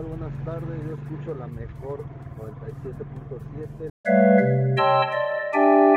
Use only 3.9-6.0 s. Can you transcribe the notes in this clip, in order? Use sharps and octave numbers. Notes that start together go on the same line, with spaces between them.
G3 A3 B4 C#5 E5 F5
C3
C#5 D#5 G5 A5 C6 E6
D5 D#5
D4 G4 D5 E5 G5 G#5